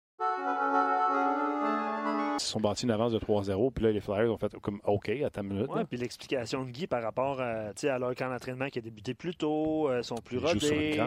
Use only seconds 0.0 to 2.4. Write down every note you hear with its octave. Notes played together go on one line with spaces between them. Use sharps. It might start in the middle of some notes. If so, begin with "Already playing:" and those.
F#4 A4
C#4
B4
C#4 A4
F#4 A4
A4
F#4
A4
C#4 G#4
D4
A4
G#4
A3 A5
A3 G#5
D4 A5
B5
G#4
C#6